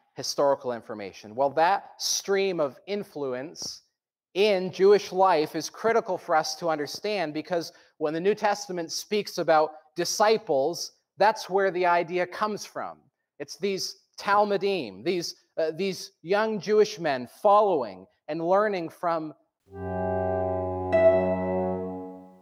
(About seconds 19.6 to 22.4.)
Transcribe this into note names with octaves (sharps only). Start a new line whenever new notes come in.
F#2 G4
F#3 E5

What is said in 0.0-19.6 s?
historical information? Well, that stream of influence in Jewish life is critical for us to understand because when the New Testament speaks about disciples, that's where the idea comes from. It's these Talmidim, these, uh, these young Jewish men following and learning from